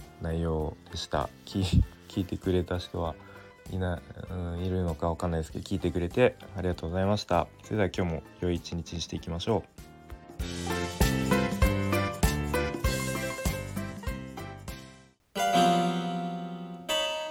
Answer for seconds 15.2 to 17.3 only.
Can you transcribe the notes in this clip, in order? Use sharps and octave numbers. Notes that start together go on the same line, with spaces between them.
G3 B4 F5
F3 F#3 B3 C4 F4 G4
D#4 C#5 A5 B5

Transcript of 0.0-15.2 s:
内容でした。聞いてくれた人はいな、うん、いるのかわかんないですけど聞いてくれてありがとうございました。それでは今日も良い一日にしていきましょう。